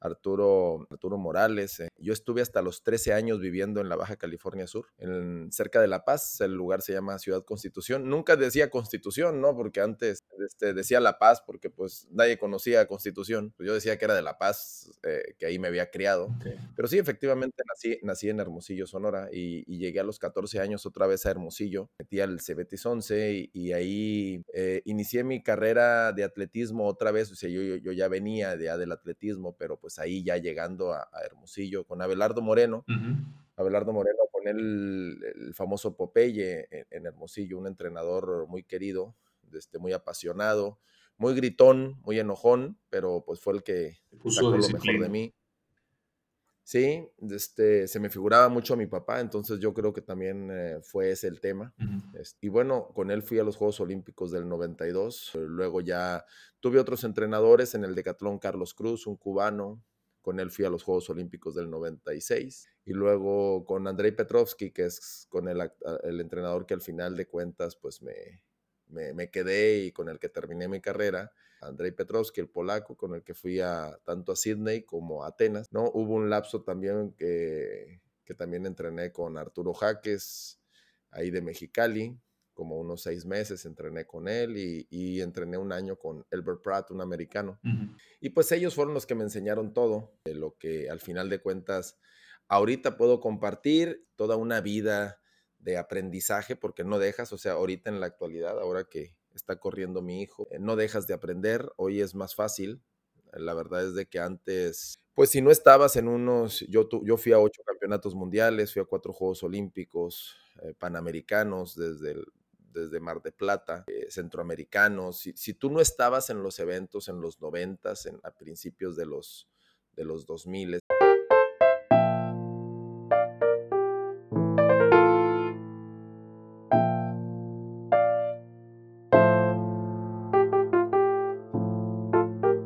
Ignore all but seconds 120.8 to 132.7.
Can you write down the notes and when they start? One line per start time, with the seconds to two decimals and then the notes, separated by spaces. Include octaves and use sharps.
120.90 C5
121.01 G4 A#4
121.30 A4 C5
121.61 C5 E5
121.91 A#2 F3 E5 G5
123.11 D5 F5
123.41 A#4 D5
123.72 G4
124.32 A2 E3
124.58 D5
124.69 C5
124.80 A#4
124.92 F4 A4
126.71 A#2 F3 E5 G5
127.92 D5 F5
129.12 A2 F3 C5 E5
130.33 G4
130.53 G4
130.73 F4
130.93 G4
131.53 A2 F3
132.13 F4 A4
132.43 G4 A#4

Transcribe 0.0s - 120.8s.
Arturo, Arturo Morales. Eh. Yo estuve hasta los 13 años viviendo en la Baja California Sur, en, cerca de La Paz. El lugar se llama Ciudad Constitución. Nunca decía Constitución, ¿no? Porque antes este, decía La Paz porque pues nadie conocía Constitución. Pues yo decía que era de La Paz, eh, que ahí me había criado. Pero sí, efectivamente nací, nací en Hermosillo, Sonora, y, llegué a los 14 años otra vez a Hermosillo. Metí al Cebetis 11 y, ahí eh, inicié mi carrera de atletismo otra vez. O sea, yo, yo, yo ya venía de, del atletismo, pero pues ahí ya llegando a, Hermosillo con Abelardo Moreno. Abelardo Moreno con el, el famoso Popeye en, Hermosillo, un entrenador muy querido, este, muy apasionado, muy gritón, muy enojón, pero pues fue el que sacó lo mejor de mí. Sí, este, se me figuraba mucho a mi papá, entonces yo creo que también eh, fue ese el tema. y bueno, con él fui a los Juegos Olímpicos del 92, luego ya tuve otros entrenadores en el decatlón Carlos Cruz, un cubano, con él fui a los Juegos Olímpicos del 96, y luego con Andrei Petrovsky, que es con el, el entrenador que al final de cuentas pues me, me, quedé y con el que terminé mi carrera, Andrei Petrovsky, el polaco, con el que fui a, tanto a Sydney como a Atenas, ¿no? Hubo un lapso también que, que también entrené con Arturo Jaques, ahí de Mexicali, como unos seis meses entrené con él y, y entrené un año con Elbert Pratt, un americano. Y pues ellos fueron los que me enseñaron todo, de lo que al final de cuentas ahorita puedo compartir, toda una vida de aprendizaje porque no dejas, o sea, ahorita en la actualidad, ahora que está corriendo mi hijo, eh, no dejas de aprender, hoy es más fácil. La verdad es de que antes, pues si no estabas en unos, yo, yo fui a ocho campeonatos mundiales, fui a cuatro Juegos Olímpicos, eh, Panamericanos desde, desde Mar de Plata, eh, Centroamericanos, si, si, tú no estabas en los eventos en los noventas, en, a principios de los, de los 2000,